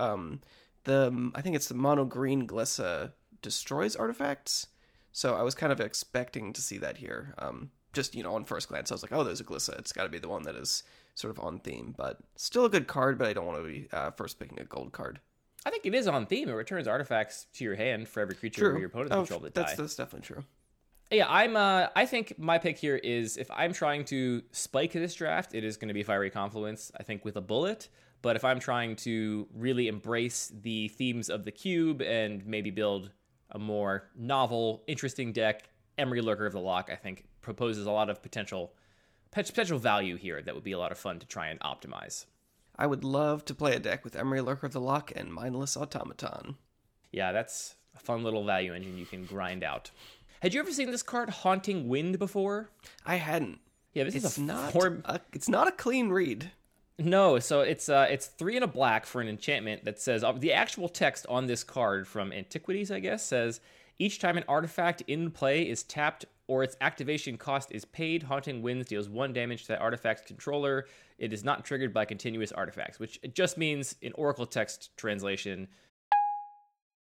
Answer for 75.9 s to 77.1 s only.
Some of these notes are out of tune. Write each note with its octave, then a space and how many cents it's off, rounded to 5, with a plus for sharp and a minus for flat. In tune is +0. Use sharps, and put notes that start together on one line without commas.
G#5 -15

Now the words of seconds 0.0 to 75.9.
Um, the I think it's the mono green Glissa destroys artifacts. So I was kind of expecting to see that here. Um, just you know, on first glance, I was like, oh, there's a Glissa. It's got to be the one that is sort of on theme, but still a good card. But I don't want to be uh, first picking a gold card. I think it is on theme. It returns artifacts to your hand for every creature true. your opponent oh, control that that's, die. That's definitely true. Yeah, I'm. Uh, I think my pick here is if I'm trying to spike this draft, it is going to be Fiery Confluence. I think with a bullet. But if I'm trying to really embrace the themes of the cube and maybe build a more novel, interesting deck, Emry Lurker of the Lock, I think proposes a lot of potential potential value here that would be a lot of fun to try and optimize. I would love to play a deck with Emry Lurker of the Lock and Mindless Automaton. Yeah, that's a fun little value engine you can grind out. Had you ever seen this card Haunting Wind before? I hadn't. Yeah, this it's is a not form- a, it's not a clean read. No, so it's uh, it's three and a black for an enchantment that says uh, the actual text on this card from Antiquities, I guess, says each time an artifact in play is tapped or its activation cost is paid, Haunting Winds deals one damage to that artifact's controller. It is not triggered by continuous artifacts, which just means in Oracle text translation,